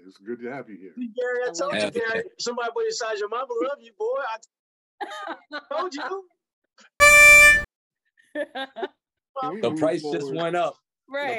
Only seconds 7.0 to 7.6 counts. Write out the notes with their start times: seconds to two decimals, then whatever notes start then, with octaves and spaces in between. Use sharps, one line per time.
7.01 D5